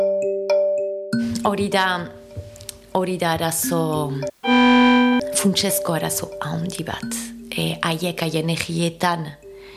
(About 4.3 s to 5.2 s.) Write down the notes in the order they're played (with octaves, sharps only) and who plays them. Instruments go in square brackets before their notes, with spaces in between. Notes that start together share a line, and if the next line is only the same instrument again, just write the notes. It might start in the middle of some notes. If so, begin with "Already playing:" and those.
[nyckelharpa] B3 G5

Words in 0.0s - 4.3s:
Hori da, hori da arazo,